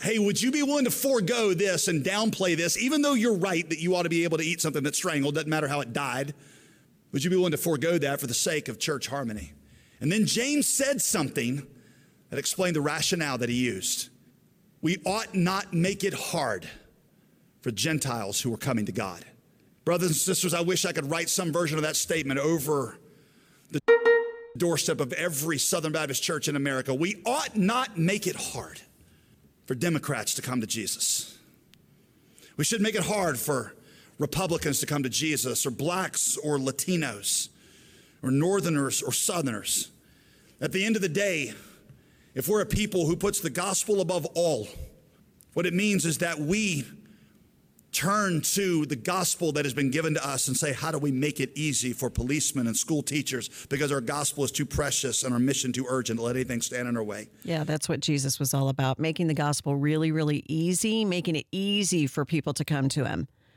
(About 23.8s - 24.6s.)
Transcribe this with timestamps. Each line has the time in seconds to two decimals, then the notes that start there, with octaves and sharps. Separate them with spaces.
23.88 A#4
24.05 A#4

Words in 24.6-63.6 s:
doorstep of every Southern Baptist church in America. We ought not make it hard for Democrats to come to Jesus. We should make it hard for Republicans to come to Jesus, or blacks, or Latinos, or Northerners, or Southerners. At the end of the day, if we're a people who puts the gospel above all, what it means is that we turn to the gospel that has been given to us and say, how do we make it easy for policemen and school teachers because our gospel is too precious and our mission too urgent to let anything stand in our way? Yeah, that's what Jesus was all about making the gospel really, really easy, making it easy for people to come to him.